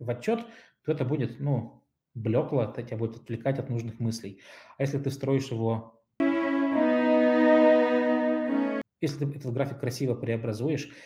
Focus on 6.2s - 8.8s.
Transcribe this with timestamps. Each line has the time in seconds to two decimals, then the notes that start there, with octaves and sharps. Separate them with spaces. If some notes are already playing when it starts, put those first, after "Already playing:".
Already playing: C#4 E4
6.75 B3 D#4
8.48 A3 C#4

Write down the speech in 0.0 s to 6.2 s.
в отчет, то это будет, ну, блекло, это тебя будет отвлекать от нужных мыслей. А если ты встроишь его,